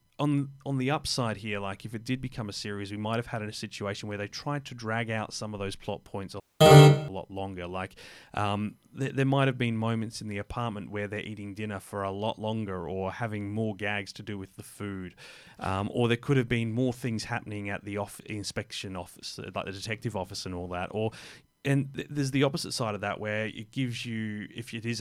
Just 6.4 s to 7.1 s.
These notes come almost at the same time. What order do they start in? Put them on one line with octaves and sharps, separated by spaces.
D#3 G2 D3